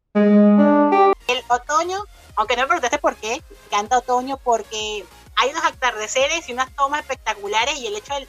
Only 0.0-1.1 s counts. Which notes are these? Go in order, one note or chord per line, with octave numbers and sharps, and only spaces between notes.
G#3
D4
G4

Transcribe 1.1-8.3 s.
El otoño, aunque no me preguntaste por qué, me encanta otoño porque hay unos atardeceres y unas tomas espectaculares y el hecho